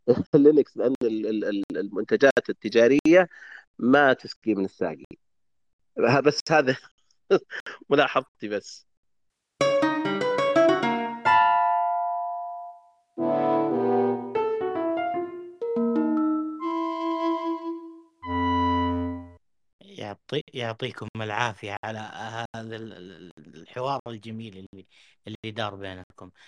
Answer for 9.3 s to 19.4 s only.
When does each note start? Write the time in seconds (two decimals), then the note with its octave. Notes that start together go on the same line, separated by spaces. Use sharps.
9.61 C#5
9.82 D#4
10.05 G3
10.21 B4
10.38 C#5
10.56 E4
10.69 F#4
10.83 A#3
11.25 F5 A5 B5
13.19 A2 D3 B3 E4
13.71 A#2 B3 G4
14.35 A4
14.61 F#4
14.75 E4
14.97 F5
15.14 F4
15.62 A#4
15.76 A#3
15.96 D#4
16.17 E6
16.61 E4 C6
18.25 F2 B5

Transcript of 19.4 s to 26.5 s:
يعطي يعطيكم العافية على هذا الحوار الجميل اللي اللي دار بينكم.